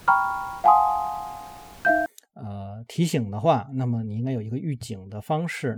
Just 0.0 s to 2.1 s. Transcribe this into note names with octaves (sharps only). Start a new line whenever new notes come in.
G5 A#5 B5 C#6 F6
F5 F#5 G#5 A5 C6 D#6
D#4 E5 F5 G6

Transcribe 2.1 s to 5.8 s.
呃，提醒的话，那么你应该有一个预警的方式。